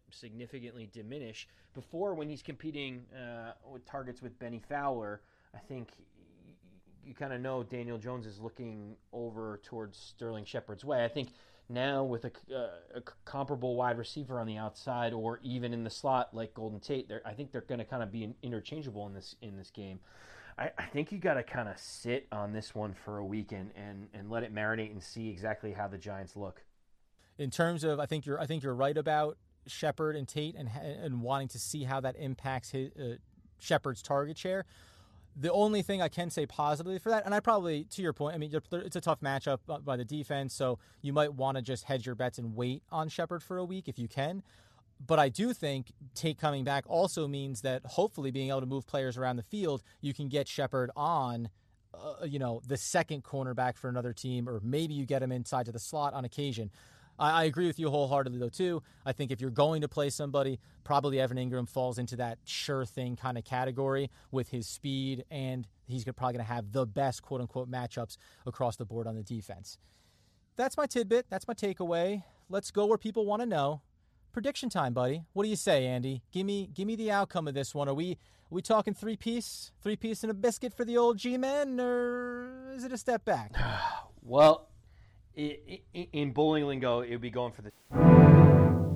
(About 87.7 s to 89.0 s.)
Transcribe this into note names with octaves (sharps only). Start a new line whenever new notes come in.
G1 F2 D3 E3 F3 B3